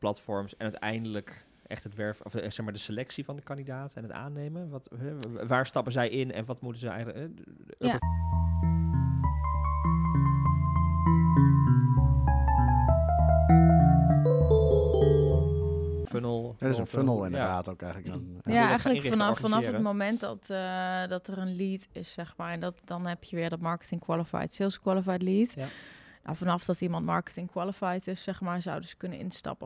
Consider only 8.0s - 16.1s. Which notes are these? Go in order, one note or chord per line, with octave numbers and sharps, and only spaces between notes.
E2 A#5
E2
E3
C3
D2 B5
C6
D2
C#6
E3 C6
C6
C#3
C6
E2 C6
E2 C6
E3 B5
C#3
B2
C#2
C#2 G#5
A5
B2
G#5
D#2 E5
F5
D#2
F5
E3 F#5
F5
C#3
D3 E5
B4
C5
D#2
A4
D#2 G#4
G4
D3 G#4
E2
E2